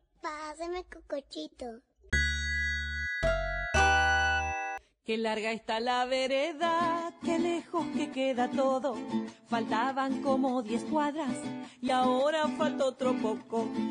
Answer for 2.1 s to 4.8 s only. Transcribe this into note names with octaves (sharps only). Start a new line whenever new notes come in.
D2 F#6 G#6 B6
F#1 E5 F5
D#2 D#4 G4 B4 F#6 E7